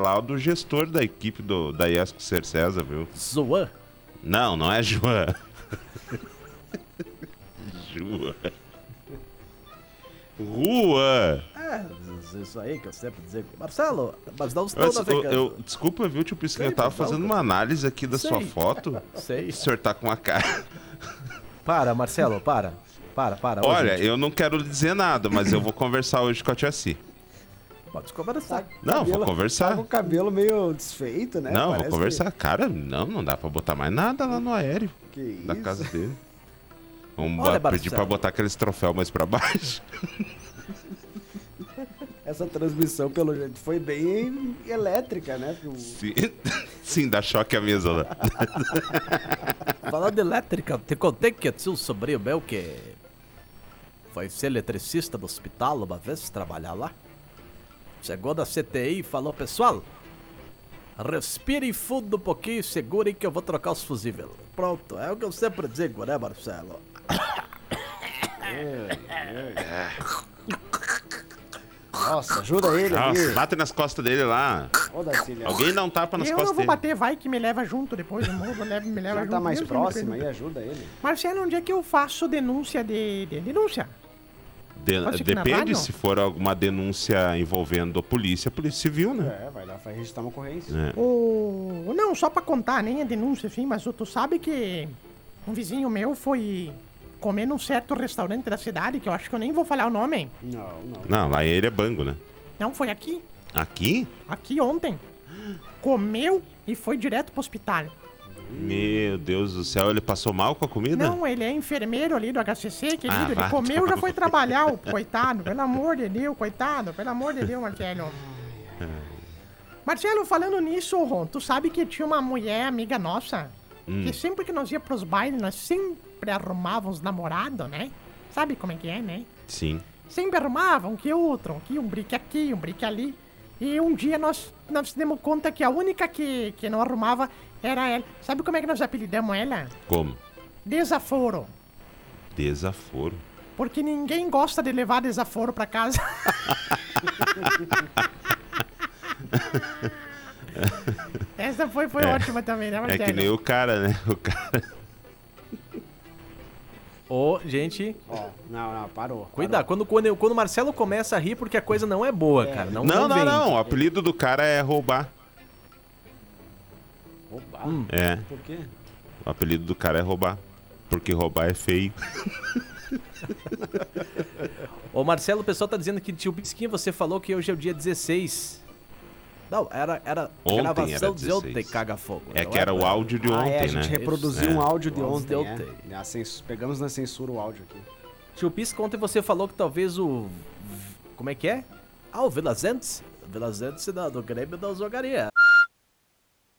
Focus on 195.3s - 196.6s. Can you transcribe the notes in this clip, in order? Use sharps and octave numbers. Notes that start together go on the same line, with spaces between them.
F6